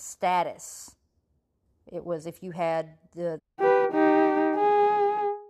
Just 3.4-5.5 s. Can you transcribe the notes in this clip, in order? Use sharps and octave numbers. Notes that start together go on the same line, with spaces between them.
G4 B4
D#4 G4
G#4